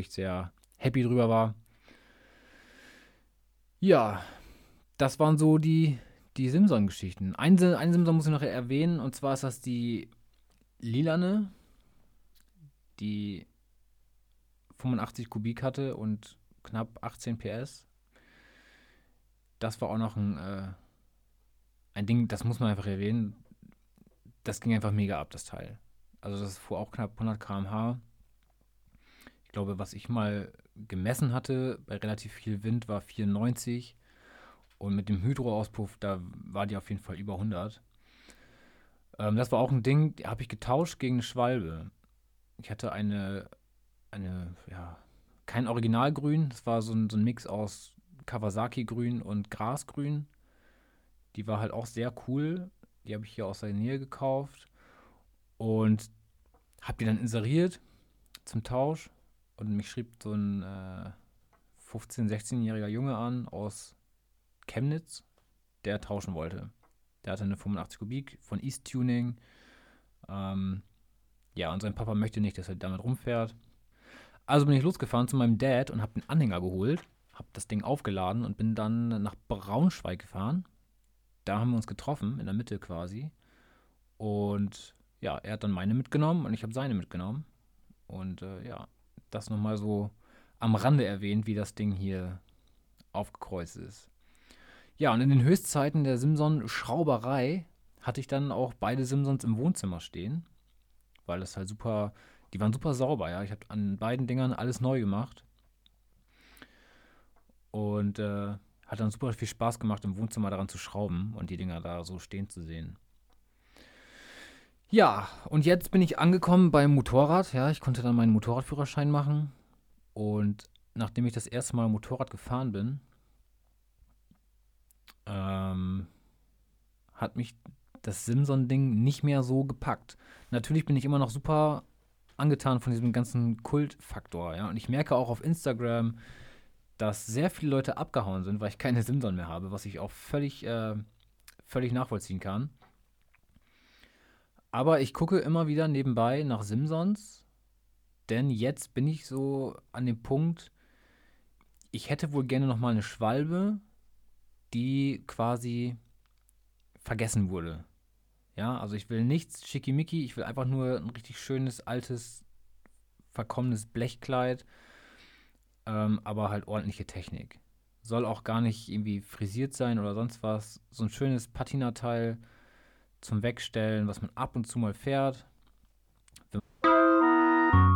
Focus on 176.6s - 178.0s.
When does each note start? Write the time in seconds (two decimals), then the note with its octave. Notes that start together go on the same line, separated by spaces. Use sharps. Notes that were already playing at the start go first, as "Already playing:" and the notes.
176.84 E4 C5 D#6 F6
177.21 B3 A#5
177.73 F#2 C#6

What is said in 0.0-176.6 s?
ich sehr happy drüber war. Ja, das waren so die, die Simson-Geschichten. Einen, einen Simson muss ich noch erwähnen, und zwar ist das die lilane, die 85 Kubik hatte und knapp 18 PS. Das war auch noch ein, äh, ein Ding, das muss man einfach erwähnen. Das ging einfach mega ab, das Teil. Also das fuhr auch knapp 100 km/h. Ich glaube, was ich mal gemessen hatte bei relativ viel Wind war 94. Und mit dem Hydroauspuff, da war die auf jeden Fall über 100. Ähm, das war auch ein Ding, habe ich getauscht gegen eine Schwalbe. Ich hatte eine, eine, ja, kein Originalgrün. Das war so ein, so ein Mix aus Kawasaki-Grün und Grasgrün. Die war halt auch sehr cool. Die habe ich hier aus der Nähe gekauft. Und habe die dann inseriert zum Tausch. Und mich schrieb so ein äh, 15-, 16-jähriger Junge an aus Chemnitz, der tauschen wollte. Der hatte eine 85 Kubik von East Tuning. Ähm, ja, und sein Papa möchte nicht, dass er damit rumfährt. Also bin ich losgefahren zu meinem Dad und habe den Anhänger geholt, habe das Ding aufgeladen und bin dann nach Braunschweig gefahren. Da haben wir uns getroffen, in der Mitte quasi. Und ja, er hat dann meine mitgenommen und ich habe seine mitgenommen. Und äh, ja, das nochmal so am Rande erwähnt, wie das Ding hier aufgekreuzt ist. Ja, und in den Höchstzeiten der Simson-Schrauberei hatte ich dann auch beide Simsons im Wohnzimmer stehen, weil das halt super die waren super sauber, ja. Ich habe an beiden Dingern alles neu gemacht. Und äh, hat dann super viel Spaß gemacht, im Wohnzimmer daran zu schrauben und die Dinger da so stehen zu sehen. Ja, und jetzt bin ich angekommen beim Motorrad. Ja, ich konnte dann meinen Motorradführerschein machen. Und nachdem ich das erste Mal Motorrad gefahren bin, ähm, hat mich das Simson-Ding nicht mehr so gepackt. Natürlich bin ich immer noch super angetan von diesem ganzen Kultfaktor, ja. Und ich merke auch auf Instagram, dass sehr viele Leute abgehauen sind, weil ich keine Simson mehr habe, was ich auch völlig, äh, völlig nachvollziehen kann. Aber ich gucke immer wieder nebenbei nach Simsons, denn jetzt bin ich so an dem Punkt, ich hätte wohl gerne noch mal eine Schwalbe, die quasi vergessen wurde. Ja, also ich will nichts schickimicki, ich will einfach nur ein richtig schönes, altes, verkommenes Blechkleid, ähm, aber halt ordentliche Technik. Soll auch gar nicht irgendwie frisiert sein oder sonst was. So ein schönes Patinateil zum Wegstellen, was man ab und zu mal fährt. Wenn